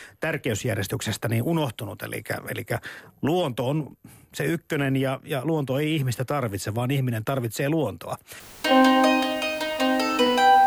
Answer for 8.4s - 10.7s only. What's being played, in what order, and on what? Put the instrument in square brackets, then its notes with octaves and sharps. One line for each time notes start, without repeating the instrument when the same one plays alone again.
[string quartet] C4 [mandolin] D#4
[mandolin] D#4
D#5
D#4
D#5
D#4
[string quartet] C4 [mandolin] D#4
[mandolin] A4
[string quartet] B3 [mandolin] B4
[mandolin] G5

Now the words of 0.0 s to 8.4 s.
tärkeysjärjestyksestä, niin unohtunut. Eli, eli luonto on se ykkönen ja, ja luonto ei ihmistä tarvitse, vaan ihminen tarvitsee luontoa.